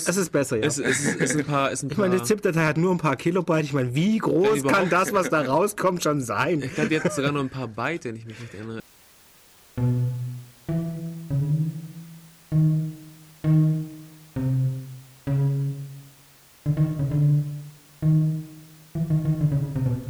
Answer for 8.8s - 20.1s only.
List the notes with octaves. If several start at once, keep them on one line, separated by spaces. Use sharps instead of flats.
B2
E3
C#3
D3
D#3
E3
D#3
D#3
C3
C#3
D3
D#3
C#3
D3
D#3
E3
D#3
D#3
D3
C#3
C3
B2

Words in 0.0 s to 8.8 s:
Das ist besser, ja. Es ist, ist, ist ein paar. Ist ein ich meine, die ZIP-Datei hat nur ein paar Kilobyte. Ich meine, wie groß überhaupt- kann das, was da rauskommt, schon sein? ich glaube, die hat sogar nur ein paar Byte, wenn ich mich nicht erinnere.